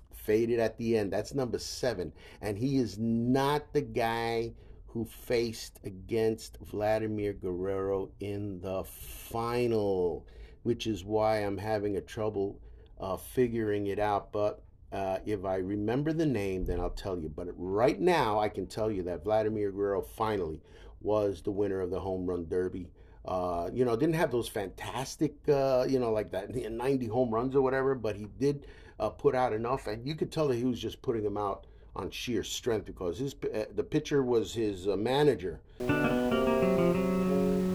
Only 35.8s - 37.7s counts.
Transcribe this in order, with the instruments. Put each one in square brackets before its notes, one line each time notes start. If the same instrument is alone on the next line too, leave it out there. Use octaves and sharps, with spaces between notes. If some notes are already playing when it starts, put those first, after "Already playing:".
Already playing: [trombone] B2
[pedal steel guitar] D3 D4
A#3
B3
[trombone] C3 [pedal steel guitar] A#3
[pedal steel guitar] A#3
F#3
F3
[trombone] C3 [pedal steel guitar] F#3
[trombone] C#3